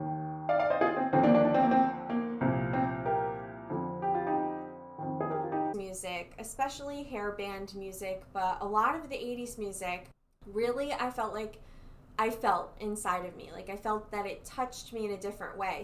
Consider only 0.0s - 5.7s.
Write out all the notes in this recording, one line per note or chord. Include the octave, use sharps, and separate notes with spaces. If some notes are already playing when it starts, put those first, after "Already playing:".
Already playing: D#2 D#3
D5 F5
D5 F5
C5 D#5
F4 G#4
C4
D#2 D3 F3 C4
A#3 D4
A#3 D4
D4
C4
A#3
C4
A#3
C2 A#2 F3
C4
G4 A#4
F2 D3 F3
G4
F4
D#4 G4
F2 D#3
G#4
G4 A#4
F4
D#4 G4